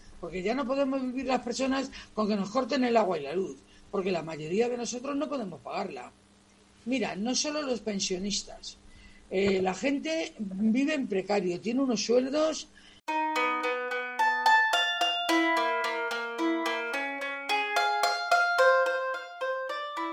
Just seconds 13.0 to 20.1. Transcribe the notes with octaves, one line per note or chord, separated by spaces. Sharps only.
D#4
B3
B3
B3
A5
A5
F5
F5
E4
A#3
A#3
A#3
E4
A#3
C#4
C#4
G#4
F5
F5
F5
C5
C5
F5
C5
D5
E4